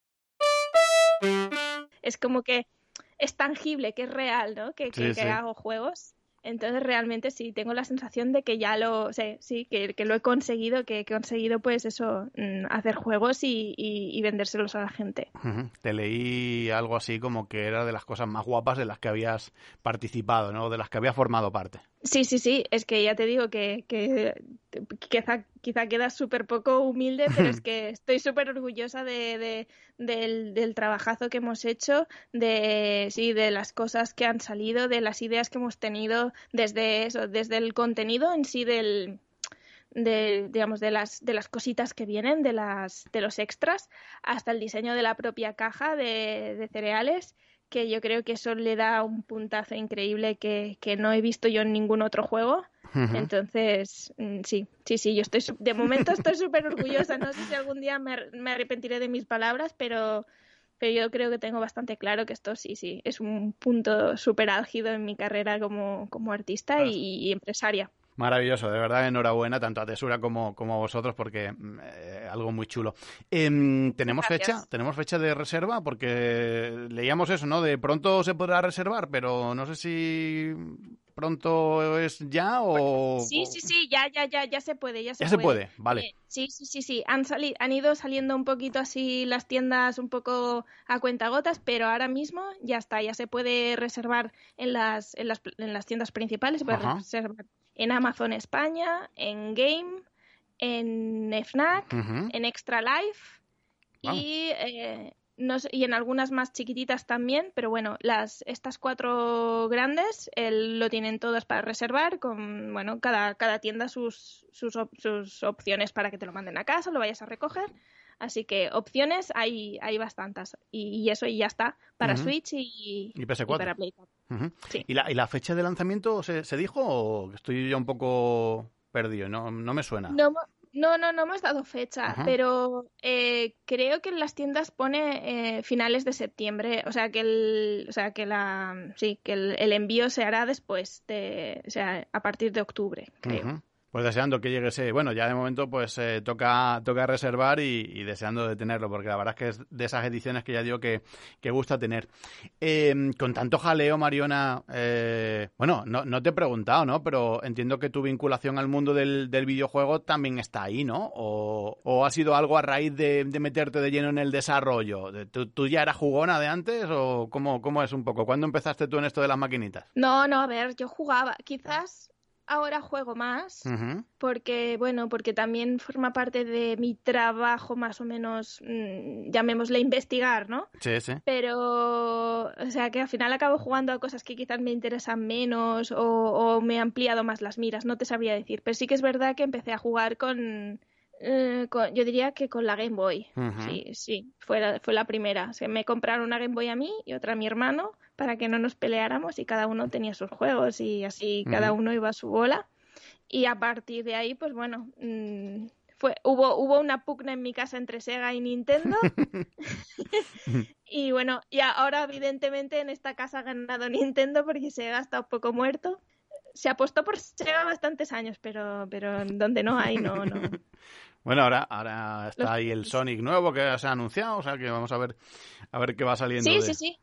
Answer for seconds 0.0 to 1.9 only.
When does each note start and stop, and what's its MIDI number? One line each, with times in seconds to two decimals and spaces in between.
0.41 0.65 74
0.73 1.12 76
1.22 1.43 55
1.52 1.76 62